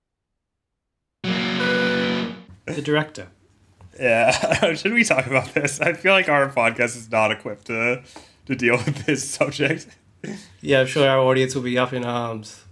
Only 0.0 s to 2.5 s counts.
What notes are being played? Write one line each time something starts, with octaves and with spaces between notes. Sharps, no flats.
F#3 A#3
B4